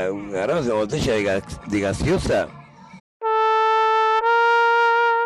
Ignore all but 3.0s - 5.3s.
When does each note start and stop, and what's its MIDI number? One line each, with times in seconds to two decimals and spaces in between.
3.24 4.21 69
4.22 5.24 70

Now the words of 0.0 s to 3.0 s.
agarrabas una botella de, gas- de gaseosa